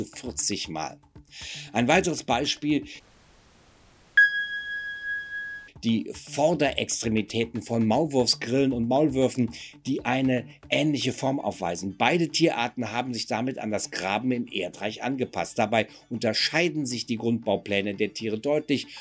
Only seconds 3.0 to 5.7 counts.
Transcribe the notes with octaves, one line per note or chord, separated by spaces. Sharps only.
G#6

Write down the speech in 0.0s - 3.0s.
40 Mal. Ein weiteres Beispiel,